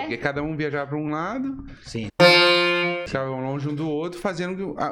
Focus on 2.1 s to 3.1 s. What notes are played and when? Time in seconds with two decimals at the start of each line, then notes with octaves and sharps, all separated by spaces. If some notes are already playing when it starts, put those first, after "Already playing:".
2.20 F3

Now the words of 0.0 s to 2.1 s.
Porque cada um viajava para um lado, Sim, sim.